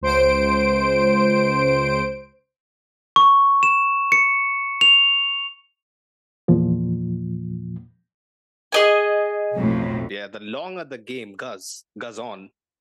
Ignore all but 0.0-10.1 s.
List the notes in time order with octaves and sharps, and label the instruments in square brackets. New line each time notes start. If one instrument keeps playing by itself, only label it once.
[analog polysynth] C#2 C5 D7
[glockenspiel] C#6
E7
C#7
F7
[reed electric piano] E2 A#2 F3
[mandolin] G#4 D#5 G#5
[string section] B1 F2 A2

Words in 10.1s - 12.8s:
Yeah, the longer the game goes goes on,